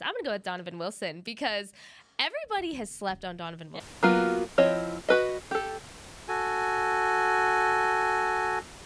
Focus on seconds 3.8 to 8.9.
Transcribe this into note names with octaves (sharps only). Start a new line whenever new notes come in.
F#3 A#3 B3 F4 F#4
F3 C4 E4 C#5 D#5
F#4 B4 D#5
G4 A4
F#4 A4 G#5